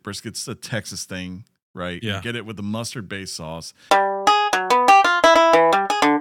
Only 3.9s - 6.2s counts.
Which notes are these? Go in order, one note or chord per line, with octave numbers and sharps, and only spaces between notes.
G3
G#4
F#3
B3
G4
F4
E4
E4
E3
G3
G#4
D3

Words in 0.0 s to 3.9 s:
Brisket's a Texas thing, right? You Yeah. get it with the mustard based sauce.